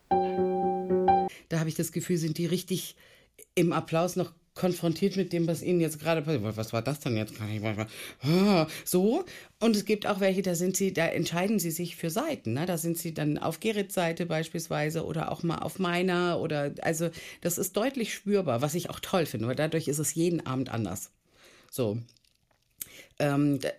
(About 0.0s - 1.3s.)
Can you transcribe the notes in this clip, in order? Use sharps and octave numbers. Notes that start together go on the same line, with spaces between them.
F#3 G5
F#3
F#3
F#3
G5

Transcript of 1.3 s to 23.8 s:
da habe ich das Gefühl, sind die richtig im Applaus noch konfrontiert mit dem, was ihnen jetzt gerade passiert. Was war das denn jetzt? Ah, so. Und es gibt auch welche, da sind sie, da entscheiden sie sich für Seiten. Ne? Da sind sie dann auf Gerrits Seite beispielsweise oder auch mal auf meiner oder, also, das ist deutlich spürbar, was ich auch toll finde, weil dadurch ist es jeden Abend anders. So. Ähm,